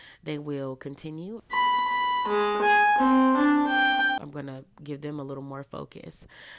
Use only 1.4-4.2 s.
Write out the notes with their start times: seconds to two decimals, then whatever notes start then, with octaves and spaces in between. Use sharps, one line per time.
1.51 B5
1.88 B5
2.28 G#3
2.61 G#5
2.98 C4
3.36 D4
3.67 G5